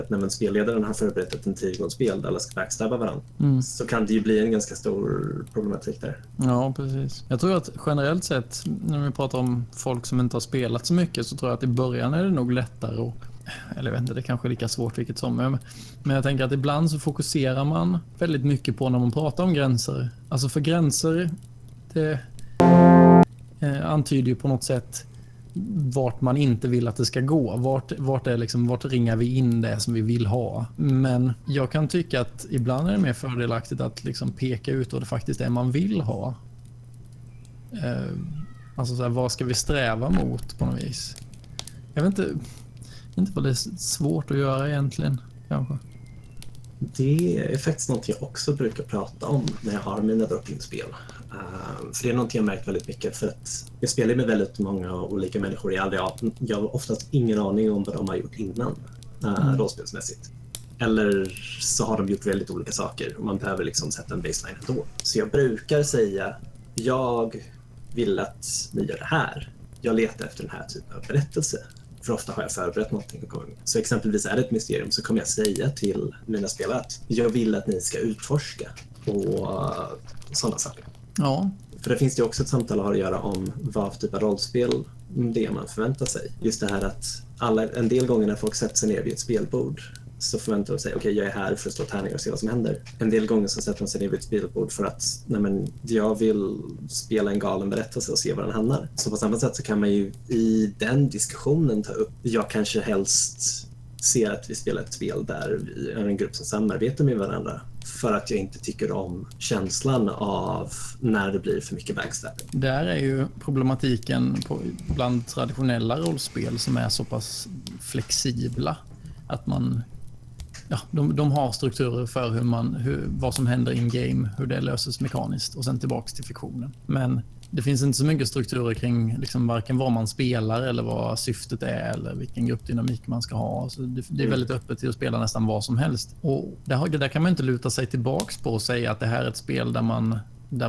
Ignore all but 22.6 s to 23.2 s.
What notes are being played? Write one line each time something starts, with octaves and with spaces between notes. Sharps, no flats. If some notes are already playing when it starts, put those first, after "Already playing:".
Already playing: F2 C3 F3